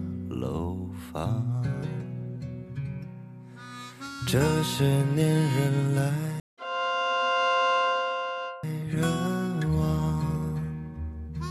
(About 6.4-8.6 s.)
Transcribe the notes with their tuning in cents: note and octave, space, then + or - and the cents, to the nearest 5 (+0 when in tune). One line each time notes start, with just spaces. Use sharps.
C5 +0 F5 +0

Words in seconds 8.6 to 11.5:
人往。